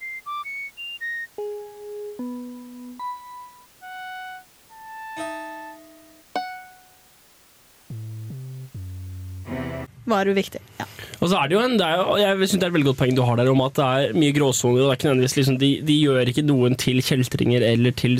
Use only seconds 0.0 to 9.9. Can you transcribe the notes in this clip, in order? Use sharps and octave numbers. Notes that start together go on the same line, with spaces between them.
C7
D6
C#7
F7
A#6
G#4
B3
B5
F#5
A5
D#4 D#5 E5
F#5
A2
C3
F#2
E2 C3 E3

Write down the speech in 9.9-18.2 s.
var uviktig. Ja. Og så er det jo en, det er jo, jeg synes det er et veldig godt poeng du har der om at det er mye gråsoner. og det er ikke nødvendigvis liksom, de, de gjør ikke noen til kjeltringer eller til